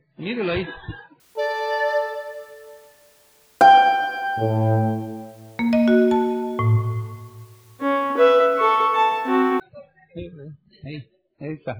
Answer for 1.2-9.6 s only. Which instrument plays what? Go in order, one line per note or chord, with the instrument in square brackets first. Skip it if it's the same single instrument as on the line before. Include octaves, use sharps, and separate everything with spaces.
[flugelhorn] A4 [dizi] D5
[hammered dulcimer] G5
[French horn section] A2
[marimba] A#3
D#5
F#4
A5
A2
[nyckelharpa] C#4
B4 E5
A4 C#6
A5
C4 F#4